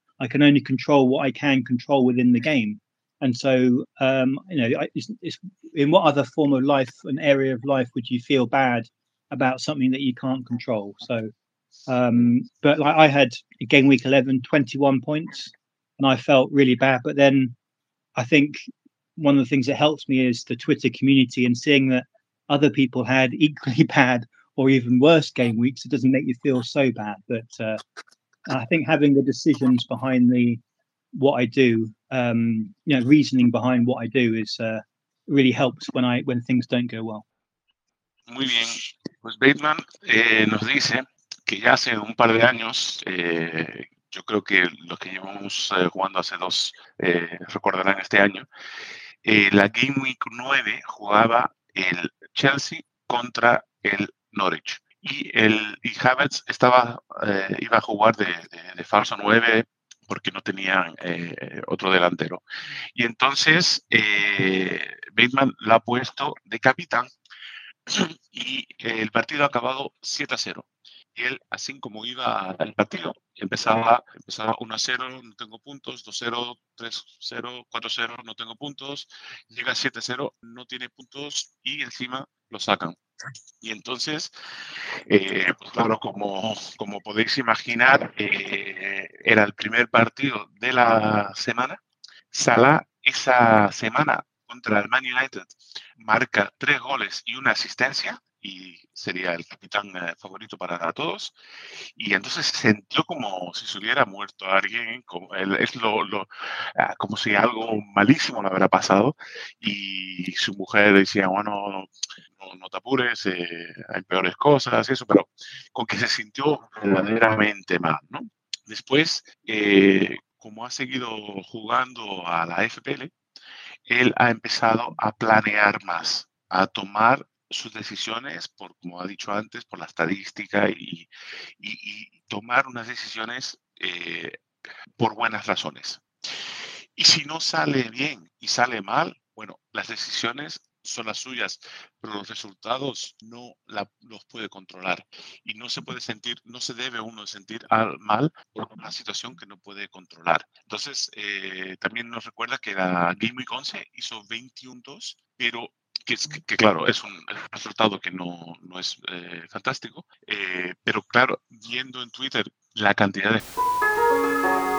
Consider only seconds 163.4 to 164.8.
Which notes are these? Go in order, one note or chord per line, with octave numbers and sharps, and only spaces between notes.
B4
G#4
A#4
C#4
G#4
F#3
F#5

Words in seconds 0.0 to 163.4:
I can only control what I can control within the game. And so, um, you know, it's, it's, in what other form of life, an area of life, would you feel bad about something that you can't control? So, um, but like I had game week 11, 21 points, and I felt really bad. But then I think one of the things that helps me is the Twitter community and seeing that other people had equally bad or even worse game weeks, it doesn't make you feel so bad. But uh, I think having the decisions behind the what I do, um, you know, reasoning behind what I do is uh, really helps when I when things don't go well. Muy bien, pues Bateman eh, nos dice que ya hace un par de años, eh, yo creo que los que llevamos eh, jugando hace dos eh, recordarán este año, la Game Week 9 jugaba el Chelsea contra el Norwich. Y, el, y Havertz estaba, iba a jugar de, de, falso 9 porque no tenían otro delantero. Y entonces Bateman la ha puesto de capitán y el partido ha acabado 7 a 0. Y él, así como iba al partido, empezaba, empezaba 1 a 0, no tengo puntos, 2 0, 3 0, 4 0, no tengo puntos, llega a 7 a 0, no tiene puntos y encima lo sacan. Y entonces, eh, pues claro, como, como podéis imaginar, eh, era el primer partido de la semana. Salah esa semana contra el Man United marca tres goles y una asistencia y sería el capitán eh, favorito para todos. Y entonces se sintió como si se hubiera muerto alguien, como, es lo, ah, como si algo malísimo le hubiera pasado. Y su mujer decía, bueno, no, no te apures, eh, hay peores cosas y eso, pero con que se sintió verdaderamente mal, ¿no? Después, eh, como ha seguido jugando a la FPL, él ha empezado a planear más, a tomar sus decisiones, por, como ha dicho antes, por la estadística y, tomar unas decisiones eh, por buenas razones. Y si no sale bien y sale mal, bueno, las decisiones son las suyas, pero los resultados no los puede controlar y no se puede sentir, no se debe uno sentir mal por una situación que no puede controlar. Entonces, eh, también nos recuerda que la Game Week 11 hizo 21-2, pero que, que, claro, es un, resultado que no, no es eh, fantástico, eh, pero claro, viendo en Twitter la cantidad de